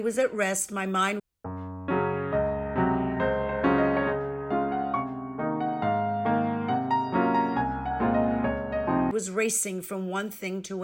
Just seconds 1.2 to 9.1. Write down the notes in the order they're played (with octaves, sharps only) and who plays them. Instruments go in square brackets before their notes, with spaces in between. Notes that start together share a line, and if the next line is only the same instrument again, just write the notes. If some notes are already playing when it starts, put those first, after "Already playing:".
[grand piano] F#2
C#3 F#3 C#4
C#2 D#5
C3 F#3
C#2 C5
C5
C#3 F#3 C#4 F4
D#5
C#5
C#3 D#5
G#3 C#4 F4 F5
F#5
C3 C#6
D#3 A#3 D#4
F#5
G#2 F5
D#3 A#3
C3 F#5
A#5
F#3 A#3 C#4 F4
A#5
C2 G#5
F#5
A#2 G#3 C4 F4
D#5
C#2 C#5
D#5
C3 F3 C4 D#4